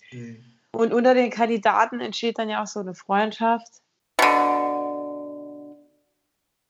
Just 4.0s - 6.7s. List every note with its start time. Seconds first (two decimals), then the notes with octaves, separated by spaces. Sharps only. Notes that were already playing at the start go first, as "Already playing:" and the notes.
4.19 B2 D3